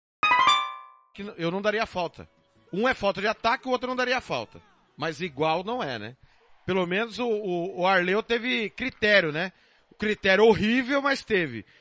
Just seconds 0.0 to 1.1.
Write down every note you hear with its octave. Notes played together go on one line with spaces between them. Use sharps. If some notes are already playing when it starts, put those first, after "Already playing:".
D#6
B5
C6
D6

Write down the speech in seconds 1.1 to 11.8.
que eu não daria falta. Um é falta de ataque, o outro não daria falta. Mas igual não é, né? Pelo menos o, o, o Arleu teve critério, né? O critério horrível, mas teve.